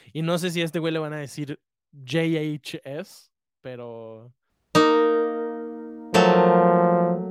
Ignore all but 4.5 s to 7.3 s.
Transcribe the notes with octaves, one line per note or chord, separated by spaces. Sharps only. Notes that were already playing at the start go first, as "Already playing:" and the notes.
A#3 D#4
F3 F#3 A3 A#3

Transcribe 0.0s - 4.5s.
Y no sé si a este güey le van a decir JHS, pero